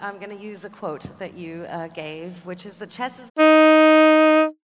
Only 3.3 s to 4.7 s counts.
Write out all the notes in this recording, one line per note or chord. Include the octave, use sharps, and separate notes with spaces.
D#4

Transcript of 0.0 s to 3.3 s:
I'm going to use a quote that you uh, gave, which is that chess is